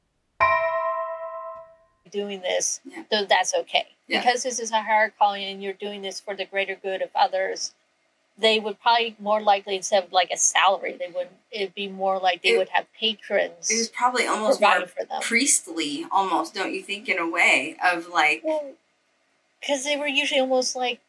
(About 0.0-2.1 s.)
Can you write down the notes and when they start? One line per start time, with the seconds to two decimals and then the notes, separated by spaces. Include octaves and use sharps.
0.40 E5 B5 C6 A#6 D7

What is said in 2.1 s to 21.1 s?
doing this. Yeah. So that's okay. Yeah. Because this is a higher calling and you're doing this for the greater good of others, they would probably more likely instead of like a salary, they would it'd be more like they It- would have patrons It was probably almost more for them. priestly, almost, don't you think, in a way, of like, Well, because they were usually almost like